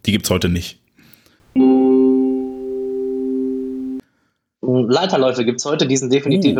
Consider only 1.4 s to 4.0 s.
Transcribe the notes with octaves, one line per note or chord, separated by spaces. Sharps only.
C4 G4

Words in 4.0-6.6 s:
Leiterläufe gibt es heute, die sind definitiv uh.